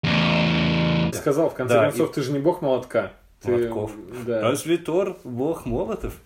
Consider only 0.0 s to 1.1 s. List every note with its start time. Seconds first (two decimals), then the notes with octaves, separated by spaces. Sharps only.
0.04 E2 A2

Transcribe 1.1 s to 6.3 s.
сказал, в конце Да, концов, ты же не бог молотка. Ты- Молотков. Да. Разве Тор бог молотов?